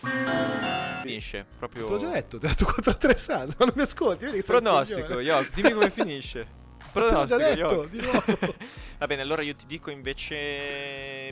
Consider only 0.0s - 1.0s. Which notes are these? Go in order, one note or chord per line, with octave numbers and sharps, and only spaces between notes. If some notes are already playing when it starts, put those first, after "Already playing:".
B2 C4
D2 G#2 A3 E4 F6
F#2 F5 F#5 E7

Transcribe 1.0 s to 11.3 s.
finisce. Proprio... Te l'ho già detto, ti ho detto 4 a 3 Suns, ma non mi ascolti, vedi Pronostico. Yo, dimmi come finisce. Te l'ho Pronostico, detto, di nuovo. Va bene, allora io ti dico invece